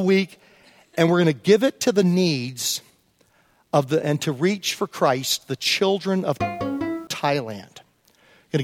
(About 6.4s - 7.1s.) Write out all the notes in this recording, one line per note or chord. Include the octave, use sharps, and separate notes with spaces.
F4
C#4
E4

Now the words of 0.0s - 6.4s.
week, and we're going to give it to the needs of the and to reach for Christ the children of